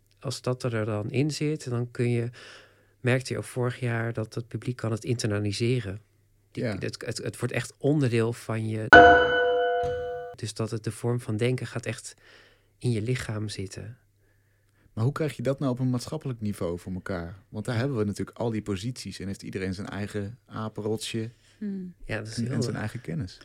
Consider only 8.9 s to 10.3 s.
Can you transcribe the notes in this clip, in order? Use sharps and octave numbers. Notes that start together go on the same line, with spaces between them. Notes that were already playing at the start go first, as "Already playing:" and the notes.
B4 F5 F#6